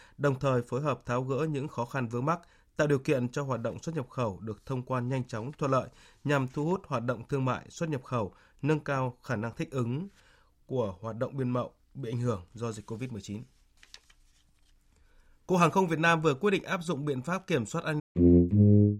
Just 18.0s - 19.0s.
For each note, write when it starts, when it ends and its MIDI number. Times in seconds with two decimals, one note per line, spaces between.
18.16 18.40 41
18.51 18.87 44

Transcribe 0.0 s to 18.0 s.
đồng thời phối hợp tháo gỡ những khó khăn vướng mắc, tạo điều kiện cho hoạt động xuất nhập khẩu được thông quan nhanh chóng thuận lợi nhằm thu hút hoạt động thương mại xuất nhập khẩu, nâng cao khả năng thích ứng của hoạt động biên mậu bị ảnh hưởng do dịch COVID-19. Cục Hàng không Việt Nam vừa quyết định áp dụng biện pháp kiểm soát an